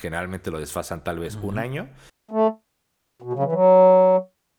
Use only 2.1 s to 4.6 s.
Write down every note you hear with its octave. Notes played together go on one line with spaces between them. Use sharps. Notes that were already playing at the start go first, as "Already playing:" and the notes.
A3
B2
C#3
F#3
E3
F#3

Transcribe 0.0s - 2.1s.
Generalmente lo desfasan tal vez un año,